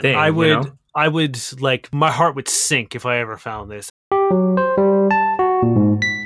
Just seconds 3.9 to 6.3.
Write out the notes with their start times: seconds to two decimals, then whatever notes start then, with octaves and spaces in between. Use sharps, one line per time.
4.12 G4
4.31 F#3
4.57 C5
4.78 G3
5.11 A5
5.39 F#4
5.63 A#2
5.76 G#2
6.02 B6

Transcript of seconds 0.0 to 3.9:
Thing, I you would know? I would like my heart would sink if I ever found this.